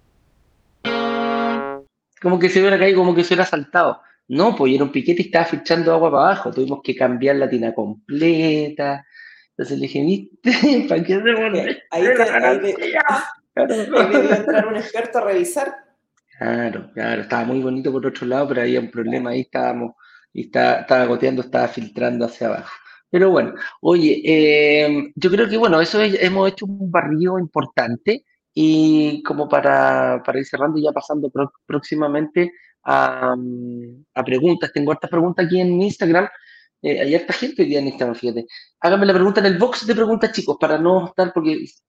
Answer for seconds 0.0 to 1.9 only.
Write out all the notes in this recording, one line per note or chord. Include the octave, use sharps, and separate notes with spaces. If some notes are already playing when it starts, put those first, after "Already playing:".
C#3 A#3